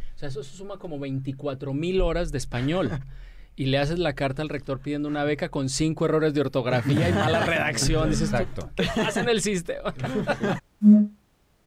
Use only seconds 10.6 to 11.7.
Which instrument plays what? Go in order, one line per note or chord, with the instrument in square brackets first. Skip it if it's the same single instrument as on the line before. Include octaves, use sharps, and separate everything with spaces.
[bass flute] G#3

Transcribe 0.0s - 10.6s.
O sea, eso, eso suma como 24 mil horas de español. Y le haces la carta al rector pidiendo una beca con cinco errores de ortografía y mala redacción. Dices, Exacto. ¿qué pasa en el sistema?